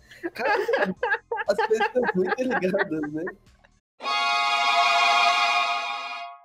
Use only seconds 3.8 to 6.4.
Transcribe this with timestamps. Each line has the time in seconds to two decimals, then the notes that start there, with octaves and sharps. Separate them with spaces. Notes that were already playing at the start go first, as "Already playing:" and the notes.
4.05 F5 G#5 B5 C#6 D#6 F6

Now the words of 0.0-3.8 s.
caramba, as pessoas estão muito ligadas, né?